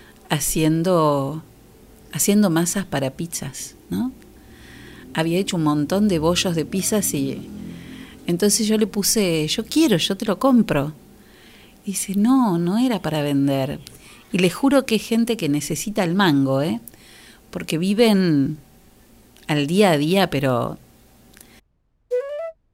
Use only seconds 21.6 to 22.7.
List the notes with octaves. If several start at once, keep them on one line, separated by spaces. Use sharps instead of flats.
B4
C#5
D5
E5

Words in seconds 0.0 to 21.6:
haciendo, haciendo masas para pizzas, ¿no? había hecho un montón de bollos de pizzas y entonces yo le puse, yo quiero, yo te lo compro. Y dice, no, no era para vender. Y le juro que es gente que necesita el mango, ¿eh? Porque viven al día a día, pero